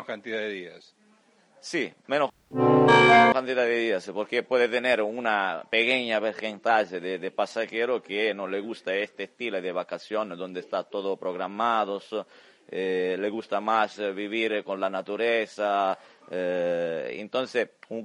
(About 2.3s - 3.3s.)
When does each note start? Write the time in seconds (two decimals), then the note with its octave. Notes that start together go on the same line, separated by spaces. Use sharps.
2.53 B2 D3 C4
2.88 A#3
3.09 B4 C5 F5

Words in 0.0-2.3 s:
cantidad de días. Sí, menos